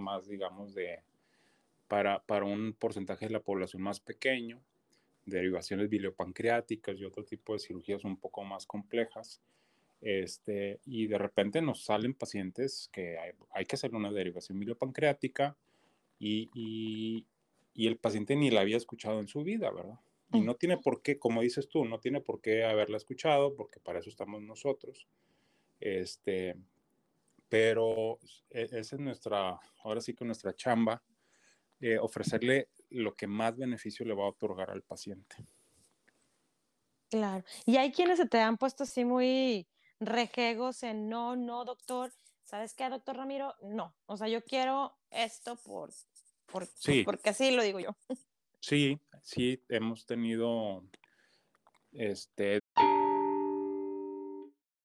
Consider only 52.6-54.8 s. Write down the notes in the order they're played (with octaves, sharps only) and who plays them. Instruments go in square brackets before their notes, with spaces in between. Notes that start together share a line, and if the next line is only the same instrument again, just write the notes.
[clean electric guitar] D4 G4 G#4 A5 A#5